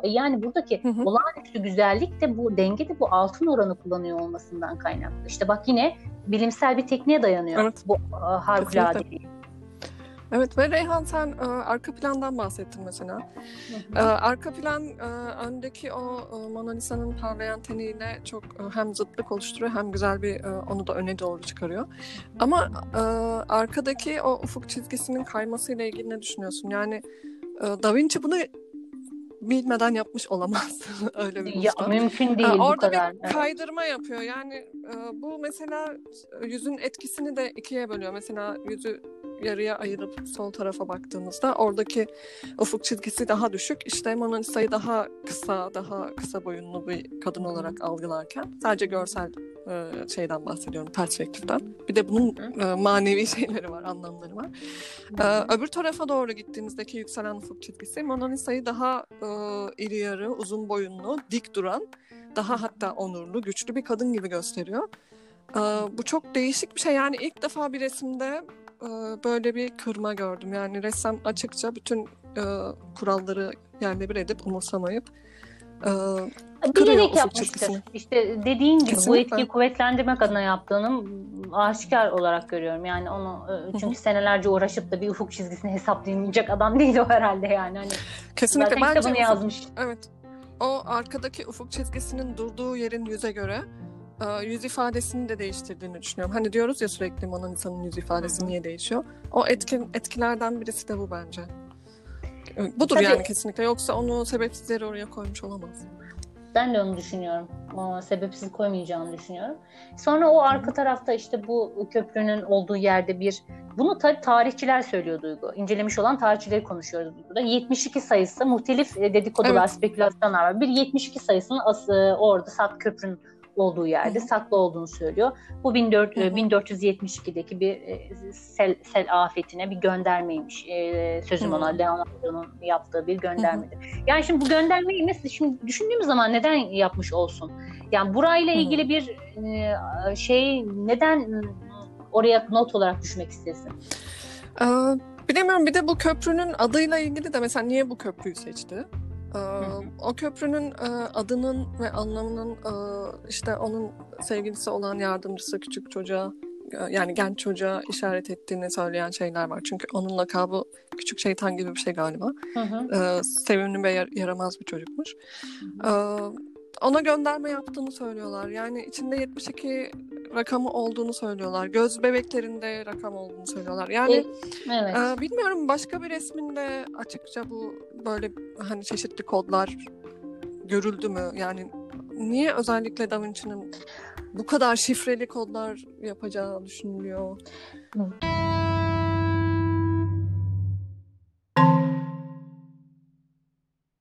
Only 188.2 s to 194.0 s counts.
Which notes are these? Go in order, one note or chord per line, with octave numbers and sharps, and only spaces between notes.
E2 G2 C#3 E4
D3 E3 C4 A5 C6